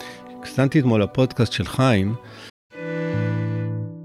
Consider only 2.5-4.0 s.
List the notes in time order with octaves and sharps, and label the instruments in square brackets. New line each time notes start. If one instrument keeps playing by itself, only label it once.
[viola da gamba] E3 D4 B4
[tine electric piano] A2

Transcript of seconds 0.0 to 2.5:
הקסנתי אתמול לפודקאסט של חיים,